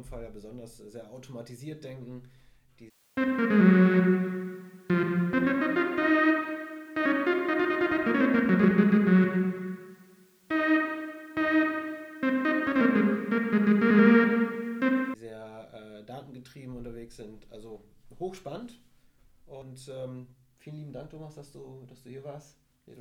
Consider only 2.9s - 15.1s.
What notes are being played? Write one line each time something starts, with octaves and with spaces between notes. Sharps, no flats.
C4
A#3
G#3
F#3
F3
C4
C#4
D#4
F4
D#4
D#4
C#4
F4
D#4
F4
D#4
F4
D#4
A#3
C#4
C4
A#3
F#3
G#3
F#3
G#3
G#3
F#3
D#4
D#4
C4
D#4
C#4
C4
A#3
G#3
A#3
G#3
G#3
A#3
G#3
A#3
C4